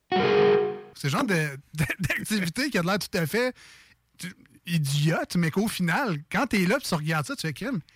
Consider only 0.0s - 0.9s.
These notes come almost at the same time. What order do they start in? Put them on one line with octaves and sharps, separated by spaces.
F#4 G3 A#4 G#4